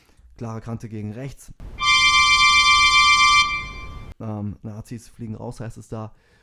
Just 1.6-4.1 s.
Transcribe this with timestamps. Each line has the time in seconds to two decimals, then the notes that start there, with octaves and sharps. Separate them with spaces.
1.80 C6 D6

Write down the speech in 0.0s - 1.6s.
klare Kante gegen rechts.